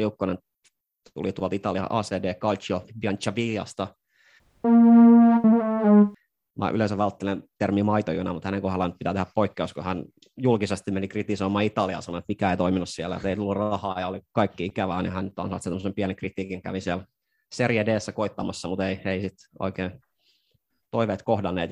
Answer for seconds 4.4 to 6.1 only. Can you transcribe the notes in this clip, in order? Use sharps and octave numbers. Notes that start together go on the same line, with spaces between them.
A#3
A3
A#3
A3
G#3